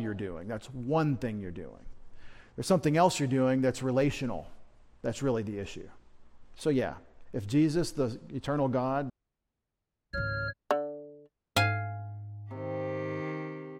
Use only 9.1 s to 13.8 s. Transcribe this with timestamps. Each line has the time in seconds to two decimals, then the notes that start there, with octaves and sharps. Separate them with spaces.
10.13 G#1 C#2 C#5 F6
10.71 D3
11.56 G#2 F5 G#5
12.51 C3 D#3 G4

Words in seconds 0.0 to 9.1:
you're doing, that's one thing you're doing. There's something else you're doing that's relational. That's really the issue. So, yeah, if Jesus, the eternal God,